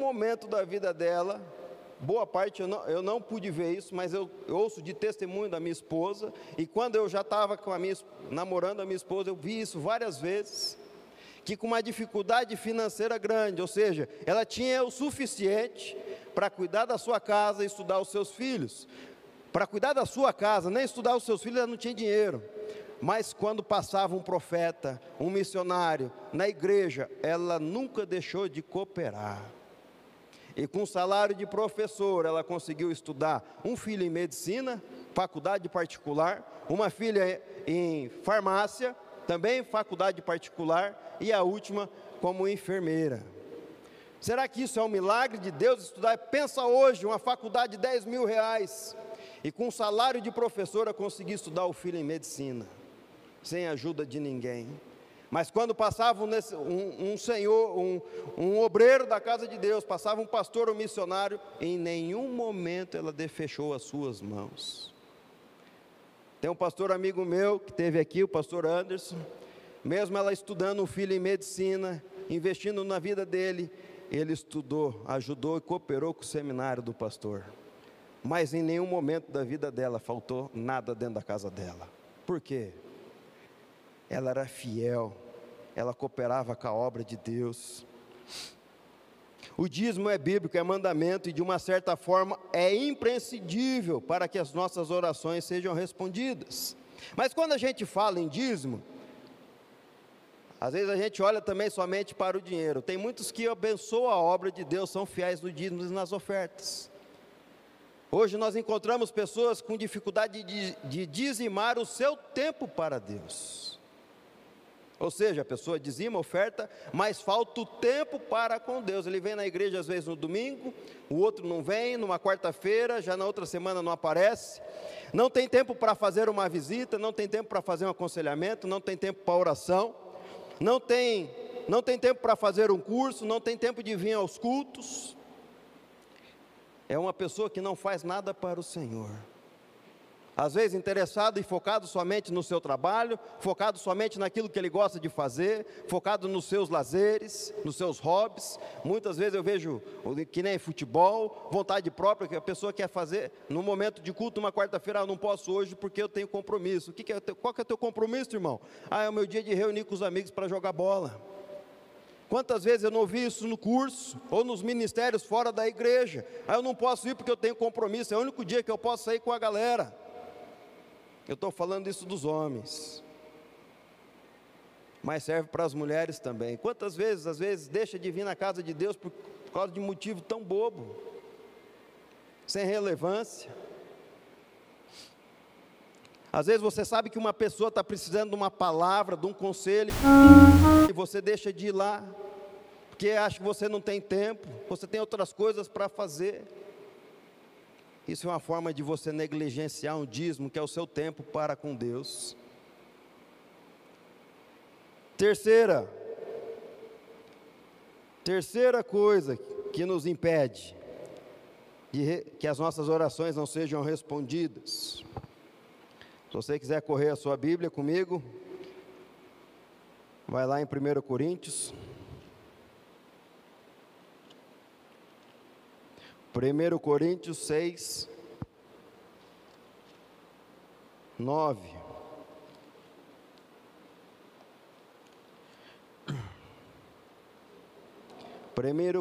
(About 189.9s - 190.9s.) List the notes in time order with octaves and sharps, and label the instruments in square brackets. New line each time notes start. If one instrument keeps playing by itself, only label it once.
[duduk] C#4
[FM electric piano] F2 D4
[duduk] D#4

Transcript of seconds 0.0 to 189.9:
momento da vida dela, boa parte eu não, eu não pude ver isso, mas eu, eu ouço de testemunho da minha esposa, e quando eu já estava com a minha, namorando a minha esposa, eu vi isso várias vezes, que com uma dificuldade financeira grande, ou seja, ela tinha o suficiente para cuidar da sua casa e estudar os seus filhos. Para cuidar da sua casa, nem estudar os seus filhos, ela não tinha dinheiro. Mas quando passava um profeta, um missionário na igreja, ela nunca deixou de cooperar. E com salário de professor, ela conseguiu estudar um filho em medicina, faculdade particular, uma filha em farmácia, também faculdade particular, e a última como enfermeira. Será que isso é um milagre de Deus estudar? Pensa hoje, uma faculdade de 10 mil reais, e com salário de professora conseguir estudar o filho em medicina sem ajuda de ninguém. Mas quando passava um, um senhor, um, um, obreiro da casa de Deus, passava um pastor ou um missionário, em nenhum momento ela defechou as suas mãos. Tem um pastor amigo meu que teve aqui, o pastor Anderson, mesmo ela estudando um filho em medicina, investindo na vida dele, ele estudou, ajudou e cooperou com o seminário do pastor. Mas em nenhum momento da vida dela faltou nada dentro da casa dela. Por quê? ela era fiel, ela cooperava com a obra de Deus. O dízimo é bíblico, é mandamento e de uma certa forma é imprescindível para que as nossas orações sejam respondidas. Mas quando a gente fala em dízimo, às vezes a gente olha também somente para o dinheiro. Tem muitos que abençoam a obra de Deus, são fiéis no dízimo e nas ofertas. Hoje nós encontramos pessoas com dificuldade de, de dizimar o seu tempo para Deus. Ou seja, a pessoa dizima, oferta, mas falta o tempo para com Deus. Ele vem na igreja às vezes no domingo, o outro não vem, numa quarta-feira, já na outra semana não aparece. Não tem tempo para fazer uma visita, não tem tempo para fazer um aconselhamento, não tem tempo para oração, não tem, não tem tempo para fazer um curso, não tem tempo de vir aos cultos. É uma pessoa que não faz nada para o Senhor às vezes interessado e focado somente no seu trabalho, focado somente naquilo que ele gosta de fazer, focado nos seus lazeres, nos seus hobbies. Muitas vezes eu vejo que nem futebol, vontade própria que a pessoa quer fazer no momento de culto, uma quarta-feira, ah, não posso hoje porque eu tenho compromisso. O que, que é, qual que é o teu compromisso, irmão? Ah, é o meu dia de reunir com os amigos para jogar bola. Quantas vezes eu não ouvi isso no curso ou nos ministérios fora da igreja? Ah, eu não posso ir porque eu tenho compromisso, é o único dia que eu posso sair com a galera. Eu estou falando isso dos homens. Mas serve para as mulheres também. Quantas vezes, às vezes, deixa de vir na casa de Deus por, causa de motivo tão bobo, sem relevância. Às vezes você sabe que uma pessoa está precisando de uma palavra, de um conselho,